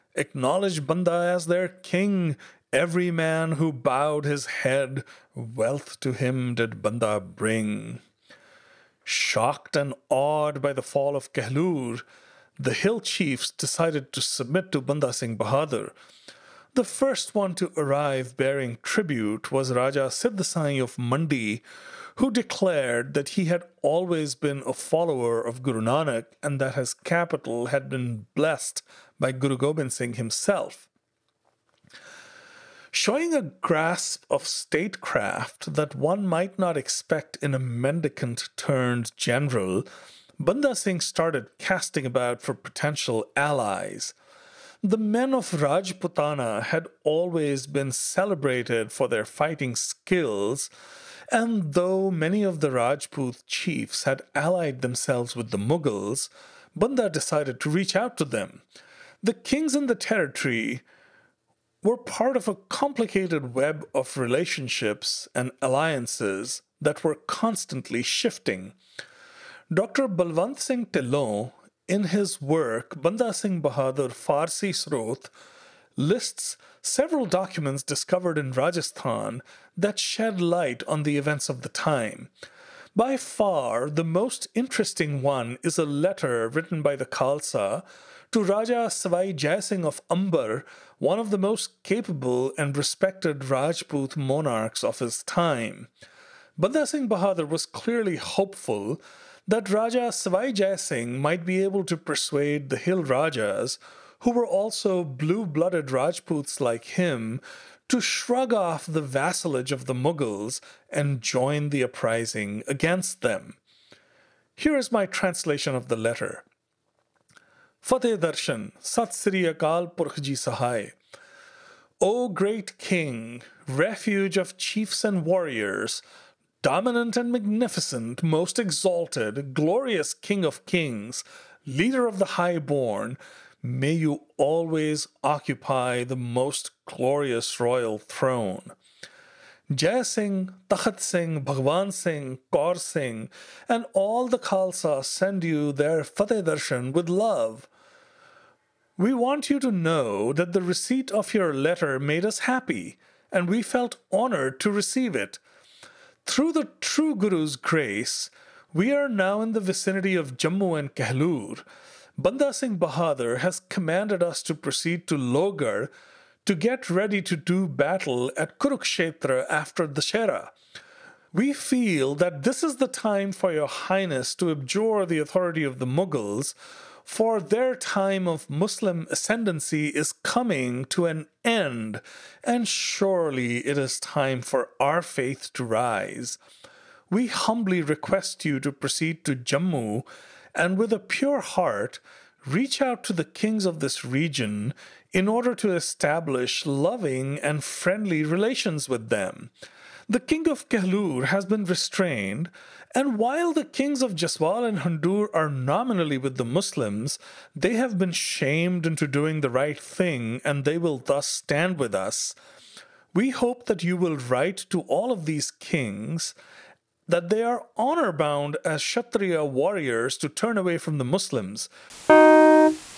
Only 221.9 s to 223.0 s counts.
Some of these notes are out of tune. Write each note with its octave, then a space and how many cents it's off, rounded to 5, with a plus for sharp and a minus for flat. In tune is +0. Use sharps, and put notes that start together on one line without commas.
D#4 +0 F#4 +0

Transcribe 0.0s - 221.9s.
acknowledge Banda as their king. Every man who bowed his head, wealth to him did Banda bring. Shocked and awed by the fall of Kehlur, the hill chiefs decided to submit to Banda Singh Bahadur. The first one to arrive bearing tribute was Raja Siddhasai of Mandi, who declared that he had always been a follower of Guru Nanak and that his capital had been blessed by Guru Gobind Singh himself. Showing a grasp of statecraft that one might not expect in a mendicant turned general, Banda Singh started casting about for potential allies. The men of Rajputana had always been celebrated for their fighting skills, and though many of the Rajput chiefs had allied themselves with the Mughals, Banda decided to reach out to them. The kings in the territory were part of a complicated web of relationships and alliances that were constantly shifting. Dr. Balwant Singh Dhillon, in his work Banda Singh Bahadur Farsi Srot, lists several documents discovered in Rajasthan that shed light on the events of the time. By far, the most interesting one is a letter written by the Khalsa to Raja Savai Jaisingh of Amber, one of the most capable and respected Rajput monarchs of his time. Banda Singh Bahadur was clearly hopeful that Raja Savai Jaisingh might be able to persuade the hill Rajas who were also blue blooded Rajputs like him, to shrug off the vassalage of the Mughals and join the uprising against them. Here is my translation of the letter. Fateh Darshan, Sat Sri Akal Purkhji Sahai. O great king, refuge of chiefs and warriors, dominant and magnificent, most exalted, glorious king of kings, leader of the highborn, May you always occupy the most glorious royal throne. Jai Singh, Takhat Singh, Bhagwan Singh, Kaur Singh, and all the Khalsa send you their Fateh Darshan with love. We want you to know that the receipt of your letter made us happy, and we felt honored to receive it. Through the true Guru's grace, we are now in the vicinity of Jammu and Kehlur, Banda Singh Bahadur has commanded us to proceed to Lohgarh to get ready to do battle at Kurukshetra after the Shera. We feel that this is the time for your highness to abjure the authority of the Mughals, for their time of Muslim ascendancy is coming to an end, and surely it is time for our faith to rise. We humbly request you to proceed to Jammu and with a pure heart reach out to the kings of this region in order to establish loving and friendly relations with them. The king of Kehlur has been restrained, and while the kings of Jaswal and Handur are nominally with the Muslims, they have been shamed into doing the right thing, and they will thus stand with us. We hope that you will write to all of these kings that they are honor bound as Kshatriya warriors to turn away from the Muslims.